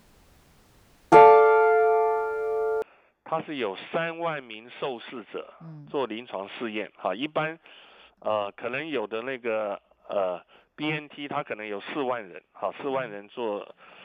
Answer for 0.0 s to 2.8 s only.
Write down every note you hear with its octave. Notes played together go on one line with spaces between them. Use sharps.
A4 D5 F5 A5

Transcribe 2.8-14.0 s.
它是有三万名受试者嗯。做临床试验哈、一般呃可能有的那个呃 BNT 它可能有四万人哈，四万人做